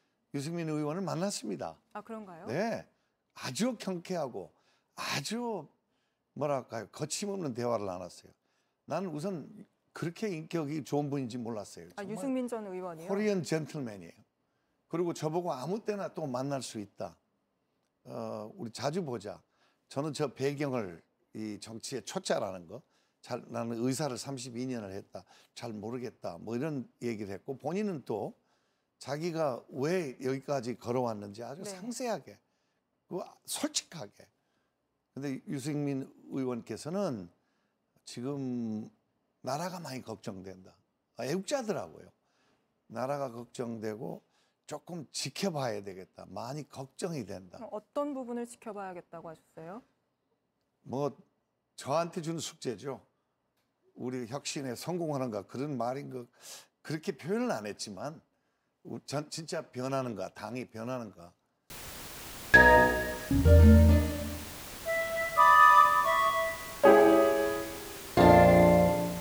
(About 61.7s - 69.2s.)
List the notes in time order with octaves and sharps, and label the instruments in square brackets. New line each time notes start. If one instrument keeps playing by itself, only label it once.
[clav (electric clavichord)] B1 [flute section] D#5 A#5 [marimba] G#6
[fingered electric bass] D1 G#1 C#4
[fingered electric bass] E2 [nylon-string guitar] A#4 D5
[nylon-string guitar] A3 D#4
D4 D5 D#5
[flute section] E5
D5 B5 D6 D#6
E5 C#6
[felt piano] E4 G4 G#4 C#5
[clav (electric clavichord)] A#1 F2 [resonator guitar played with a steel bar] D4 F4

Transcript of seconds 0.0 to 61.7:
유승민 의원을 만났습니다. 아 그런가요? 네, 아주 경쾌하고 아주 뭐랄까요 거침없는 대화를 나눴어요. 나는 우선 그렇게 인격이 좋은 분인지 몰랐어요. 아 유승민 전 의원이요. 코리안 젠틀맨이에요. 그리고 저보고 아무 때나 또 만날 수 있다. 어, 우리 자주 보자. 저는 저 배경을 이 정치의 초짜라는 거, 잘 나는 의사를 32년을 했다. 잘 모르겠다. 뭐 이런 얘기를 했고 본인은 또 자기가 왜 여기까지 걸어왔는지 아주 네. 상세하게, 그 솔직하게. 근데 유승민 의원께서는 지금 나라가 많이 걱정된다. 아, 애국자더라고요. 나라가 걱정되고 조금 지켜봐야 되겠다. 많이 걱정이 된다. 어떤 부분을 지켜봐야겠다고 하셨어요? 뭐 저한테 주는 숙제죠. 우리 혁신에 성공하는가 그런 말인 거 그렇게 표현을 안 했지만 우- 전 진짜 변하는가 당이 변하는가